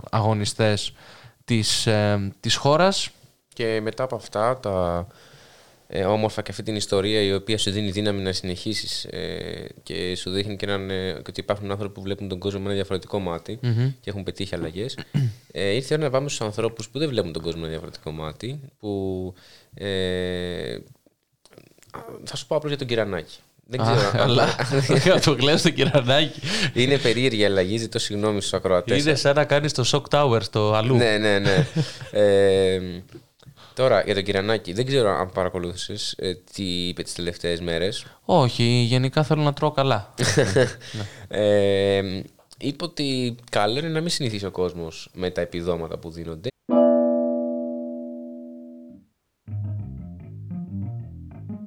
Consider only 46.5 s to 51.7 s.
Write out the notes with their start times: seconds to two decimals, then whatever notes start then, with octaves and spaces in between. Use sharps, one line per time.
46.69 B3 E4 B4 D5 E5 G#5
49.48 G#2
49.64 G#2
49.79 C2
49.97 F2
50.20 G#1
50.50 F3
50.67 G2
50.82 A#2
51.00 E1
51.31 G#1
51.49 G#3